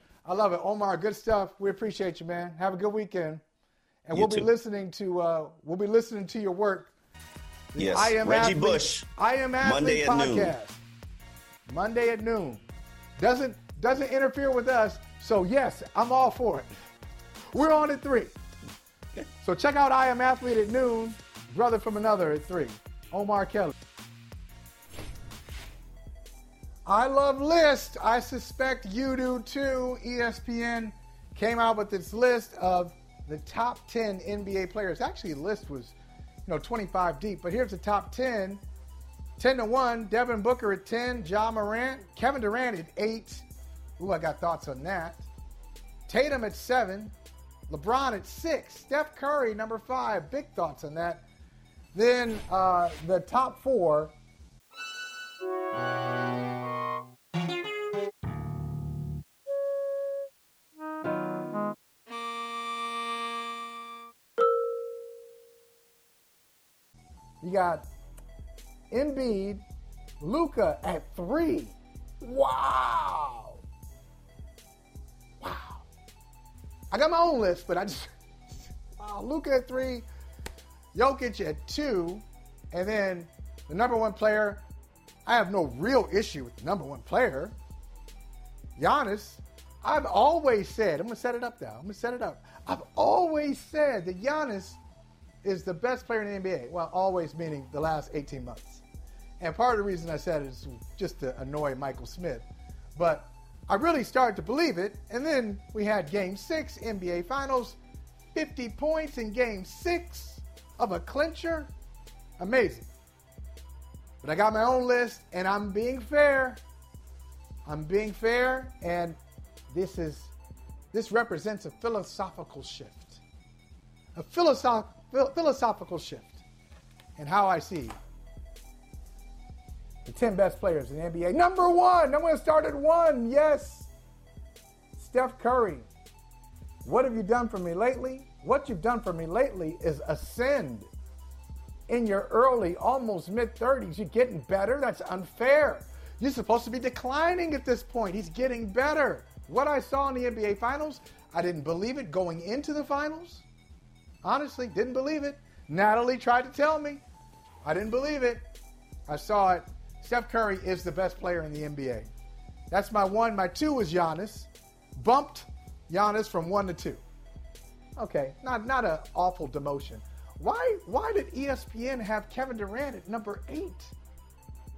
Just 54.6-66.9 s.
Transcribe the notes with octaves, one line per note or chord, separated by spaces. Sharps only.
E6 F#6
E4 F#4 C#5
B2 F#4 G4 F#6
A#4 D#5 C6 C#6
E3
F4
G#4
G3
D1 D#2
C#5
D#4
D#3 F#3 B3 F4
G#3
A#3 D6
A#4 C5 E6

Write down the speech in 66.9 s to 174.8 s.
you got Embiid, Luka at 3. Wow. Wow. I got my own list, but I just Wow, Luka at three, Jokic at two, and then the number one player. I have no real issue with the number one player, Giannis. I've always said, I'm going to set it up now. I'm going to set it up. I've always said that Giannis is the best player in the NBA. Well, always meaning the last 18 months. And part of the reason I said it is just to annoy Michael Smith. But I really started to believe it. And then we had game six, NBA Finals. 50 points in game six of a clincher. Amazing. But I got my own list and I'm being fair. I'm being fair and this is this represents a philosophical shift. A philosoph- philosophical shift in how I see the 10 best players in the NBA. Number one, I'm going to start at one. Yes. Steph Curry, what have you done for me lately? What you've done for me lately is ascend in your early, almost mid 30s. You're getting better. That's unfair. You're supposed to be declining at this point. He's getting better. What I saw in the NBA Finals, I didn't believe it going into the finals. Honestly, didn't believe it. Natalie tried to tell me. I didn't believe it. I saw it. Steph Curry is the best player in the NBA. That's my one. My two was Giannis. Bumped Giannis from one to two. Okay, not not an awful demotion. Why why did ESPN have Kevin Durant at number eight?